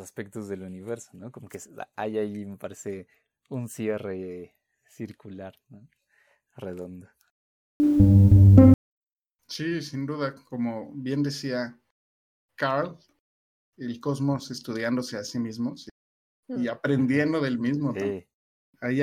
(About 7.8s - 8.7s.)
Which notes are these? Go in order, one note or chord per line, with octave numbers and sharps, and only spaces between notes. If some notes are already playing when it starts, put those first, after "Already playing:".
Already playing: D4
G2
G2
C4